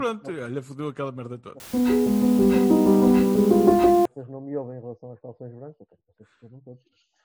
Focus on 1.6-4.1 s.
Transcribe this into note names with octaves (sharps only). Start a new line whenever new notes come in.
B3
G#4
G#3
B3
G3
B3
D#4
G3
B3
B3
G#3
F4
F4
F4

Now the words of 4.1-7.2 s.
Vocês não me ouvem em relação aos calções brancos, ok, vocês escrevam todos.